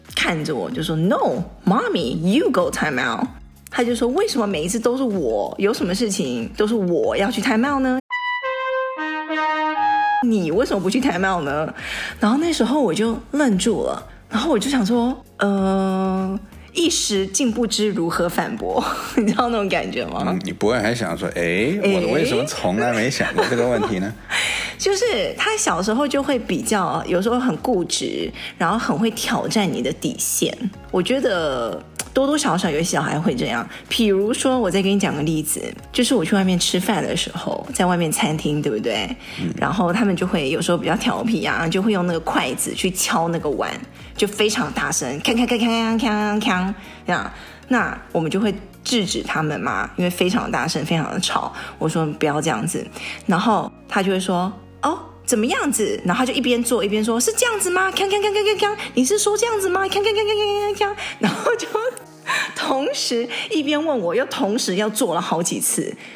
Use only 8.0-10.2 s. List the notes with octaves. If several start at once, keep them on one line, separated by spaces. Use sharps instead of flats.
B5
C5
D#4
D#4
G#5